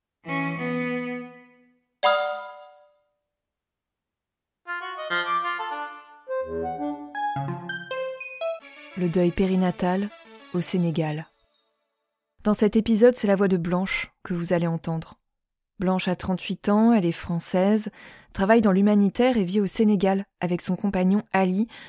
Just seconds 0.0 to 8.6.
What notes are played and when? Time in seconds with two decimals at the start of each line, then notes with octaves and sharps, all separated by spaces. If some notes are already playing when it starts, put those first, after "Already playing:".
0.24 E3 C#4
0.58 B3
2.03 D5 F#5 B5 D#6 F6
4.67 F4
4.81 F#4
4.98 D#5
5.10 F3
5.27 D6
5.43 F4
5.59 A4
5.71 D4
6.29 C5
6.42 E2
6.64 F#5
6.79 D4
7.15 G#5
7.36 C#3
7.48 F3
7.69 G6
7.91 C5
8.20 D#7
8.41 E5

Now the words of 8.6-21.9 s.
le deuil périnatal au Sénégal. Dans cet épisode, c'est la voix de Blanche que vous allez entendre. Blanche a 38 ans, elle est française, travaille dans l'humanitaire et vit au Sénégal avec son compagnon Ali,